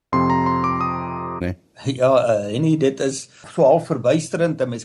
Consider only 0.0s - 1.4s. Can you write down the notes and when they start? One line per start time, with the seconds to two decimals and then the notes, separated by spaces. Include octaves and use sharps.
0.12 F2 C3 F3 C6
0.30 A#5
0.46 C6
0.64 D6
0.81 D#6